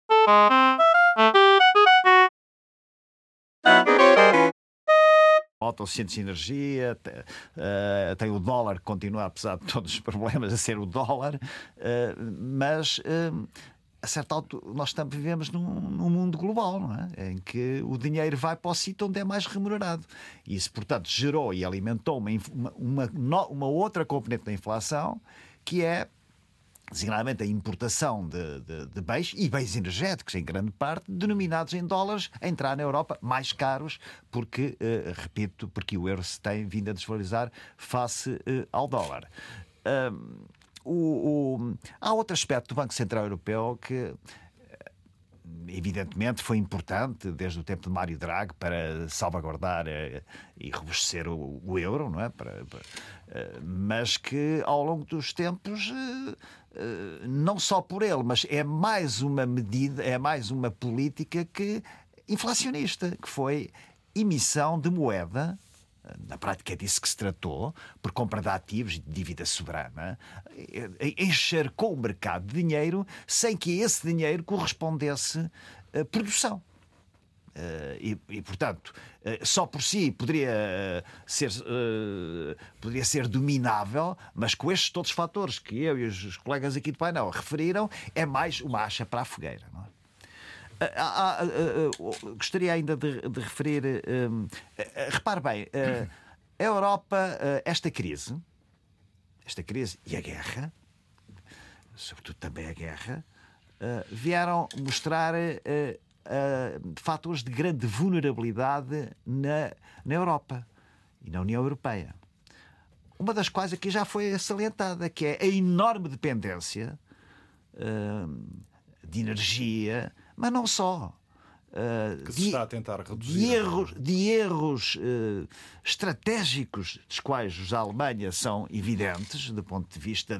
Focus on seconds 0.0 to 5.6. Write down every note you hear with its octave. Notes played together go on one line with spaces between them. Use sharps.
A4
G#3
C4
E5
F5
A3
G4
F#5
G#4
F#5
F#4
F#3 B3 D#4 E4 E5 F#5
B3 C4 D4 D#4 G#4
C4 F4 G4 C#5
G3 G#4 A#4 C5 D5 D#5
E3 C#4 F4 B4
D#5